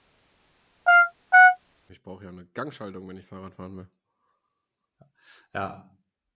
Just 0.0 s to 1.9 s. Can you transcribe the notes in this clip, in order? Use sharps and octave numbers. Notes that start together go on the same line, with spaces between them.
F5
F#5